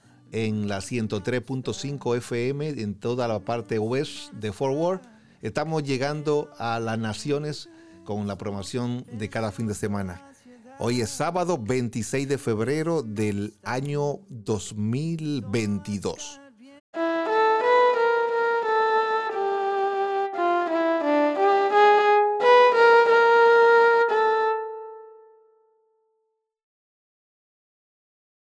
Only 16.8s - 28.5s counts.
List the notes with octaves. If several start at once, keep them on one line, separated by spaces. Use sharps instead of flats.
E4
A4
B4
A#4
A#4
A4
G4
F4
E4
D4
G4
G#4
B4
A#4
A#4
A4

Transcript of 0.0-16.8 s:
en la 103.5 FM en toda la parte west de Forward. Estamos llegando a las naciones con la promoción de cada fin de semana. Hoy es sábado 26 de febrero del año 2022.